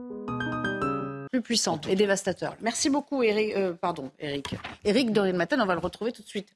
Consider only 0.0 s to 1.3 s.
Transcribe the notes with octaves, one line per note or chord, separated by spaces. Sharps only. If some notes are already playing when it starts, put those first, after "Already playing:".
Already playing: B3
G#3
B2 D#6
G6
D#4
D#6
G3 G6
C#3 E6
C#3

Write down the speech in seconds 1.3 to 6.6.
Plus puissants et dévastateurs. Merci beaucoup, Eric. Euh, pardon, Eric. Eric Dorine Matin, on va le retrouver tout de suite.